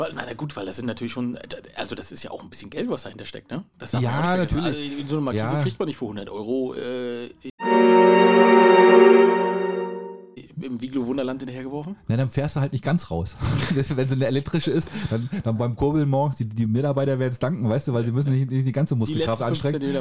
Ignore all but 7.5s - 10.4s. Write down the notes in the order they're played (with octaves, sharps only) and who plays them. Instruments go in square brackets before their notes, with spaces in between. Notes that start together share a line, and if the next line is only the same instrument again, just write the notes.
[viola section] F#3 G3 A#3 A#5